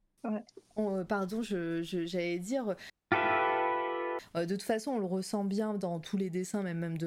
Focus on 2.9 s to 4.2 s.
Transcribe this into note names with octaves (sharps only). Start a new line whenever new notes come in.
F4 G4 A4 B4 E5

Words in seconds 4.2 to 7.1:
euh, de toute façon, on le ressent bien dans tous les dessins, même, même de